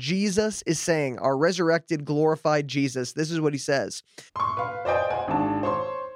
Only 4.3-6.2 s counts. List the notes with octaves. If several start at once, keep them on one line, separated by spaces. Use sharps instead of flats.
C6 C#6
B4 F5
C5 D5 D#5 G5 G#5
C5 F#5 G#5
G#1 D4 A5
C5 C#5 C6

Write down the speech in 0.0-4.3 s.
Jesus is saying, our resurrected, glorified Jesus. This is what he says.